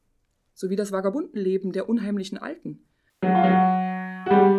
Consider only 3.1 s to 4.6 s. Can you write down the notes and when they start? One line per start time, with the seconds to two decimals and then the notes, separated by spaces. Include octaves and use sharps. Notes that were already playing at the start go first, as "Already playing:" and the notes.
3.22 F#3 F#4
3.35 F4
3.44 F#3 F#4
4.26 F#4
4.30 G3 G4